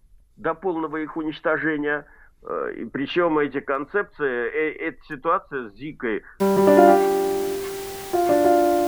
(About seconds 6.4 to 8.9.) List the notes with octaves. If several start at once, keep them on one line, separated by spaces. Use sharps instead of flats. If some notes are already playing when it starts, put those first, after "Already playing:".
Already playing: G3
G3
D4
F4
G4
F4
D4
F4